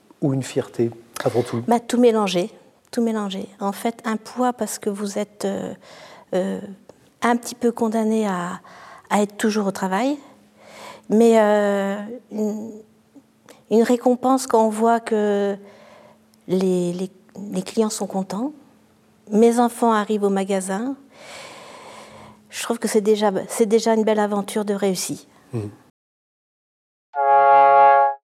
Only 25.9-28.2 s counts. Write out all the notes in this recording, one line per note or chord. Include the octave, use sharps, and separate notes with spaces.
G#4 C#5 F5 G#5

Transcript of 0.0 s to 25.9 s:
ou une fierté avant tout? Bah, Tout mélanger, tout. En fait, un poids parce que vous êtes euh, un petit peu condamné à, être toujours au travail, mais euh, une, récompense quand on voit que les clients sont contents mes enfants arrivent au magasin, je trouve que c'est déjà, c'est déjà une belle aventure de réussite. Mmh.